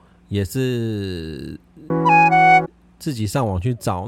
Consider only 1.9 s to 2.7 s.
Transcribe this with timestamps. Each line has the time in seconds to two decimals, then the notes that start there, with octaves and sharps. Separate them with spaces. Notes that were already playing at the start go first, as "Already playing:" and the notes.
Already playing: E3 C#4 F#4 B4
2.05 B5
2.09 G#5
2.31 F#5